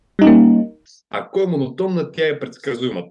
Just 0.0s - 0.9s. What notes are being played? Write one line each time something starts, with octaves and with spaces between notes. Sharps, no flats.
G3 A#3 C#4 D#4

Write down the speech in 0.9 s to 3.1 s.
ако е монотонна, тя е предсказуема.